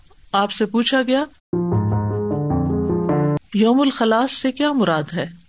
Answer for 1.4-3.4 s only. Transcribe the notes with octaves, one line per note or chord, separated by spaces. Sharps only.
F3
G#2
G#2
G#3
D3
F2
G#3
F3
D3